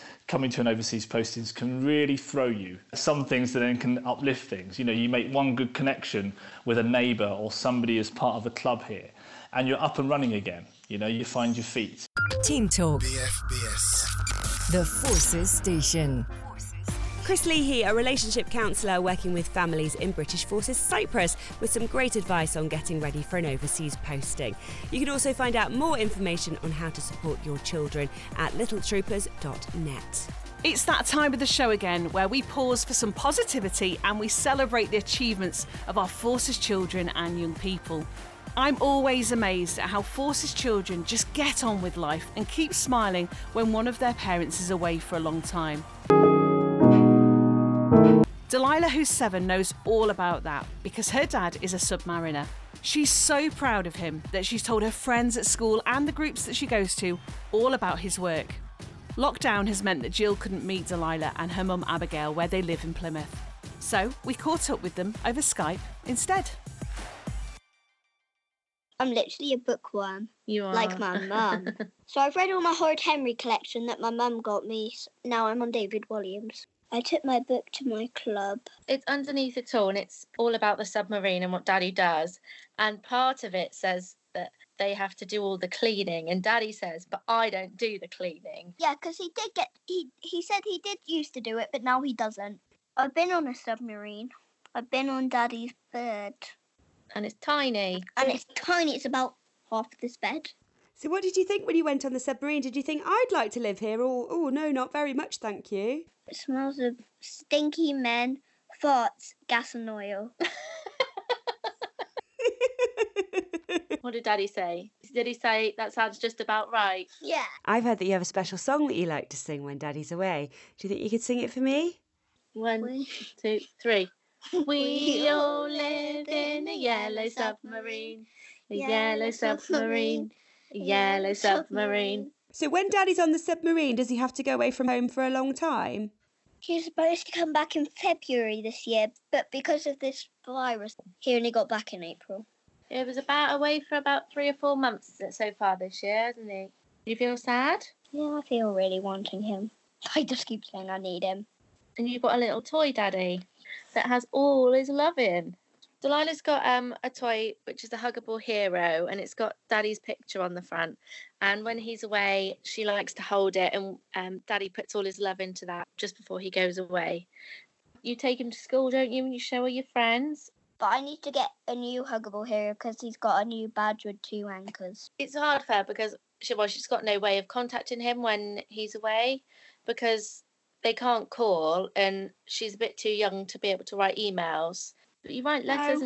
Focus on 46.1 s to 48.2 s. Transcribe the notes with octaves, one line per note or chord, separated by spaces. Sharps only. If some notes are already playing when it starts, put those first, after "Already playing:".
Already playing: D#3 F#3 C#4 G#4
G#4
B2 G#3 D#4
D#3 A3 E4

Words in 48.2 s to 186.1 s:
Delilah, who's seven, knows all about that because her dad is a submariner. She's so proud of him that she's told her friends at school and the groups that she goes to all about his work. Lockdown has meant that Jill couldn't meet Delilah and her mum Abigail where they live in Plymouth. So we caught up with them over Skype instead. I'm literally a bookworm, You are. like my mum. so I've read all my Horrid Henry collection that my mum got me. s- Now I'm on David Walliams. I took my book to my club. It's underneath it all, and it's all about the submarine and what Daddy does. And part of it says that they have to do all the cleaning, and Daddy says, "But I don't do the cleaning." Yeah, because he did get he he said he did used to do it, but now he doesn't. I've been on a submarine. I've been on Daddy's bed, And it's tiny. and it's tiny. It's about half of this bed. So, what did you think when you went on the submarine? Did you think I'd like to live here, or oh no, not very much, thank you? It smells of stinky men, farts, gas, and oil. What did Daddy say? Did he say that sounds just about right? Yeah. I've heard that you have a special song that you like to sing when Daddy's away. Do you think you could sing it for me? One, two, three. We all live in a yellow submarine, a yellow submarine, a yellow submarine. So, when Daddy's on the submarine, does he have to go away from home for a long time? He was supposed to come back in February this year, but because of this virus, he only got back in April. It was about away for about three or four months so far this year, hasn't he? Do you feel sad? Yeah, I feel really wanting him. I just keep saying I need him. And you've got a little toy, Daddy, that has all his love in. Delilah's got um, a toy which is the Huggable Hero, and it's got Daddy's picture on the front. And when he's away, she likes to hold it, and um, Daddy puts all his love into that just before he goes away. You take him to school, don't you? And you show her your friends. But I need to get a new huggable hero because he's got a new badge with two anchors. It's hard for her because she, well, she's got no way of contacting him when he's away because they can't call, and she's a bit too young to be able to write emails. But you write letters No.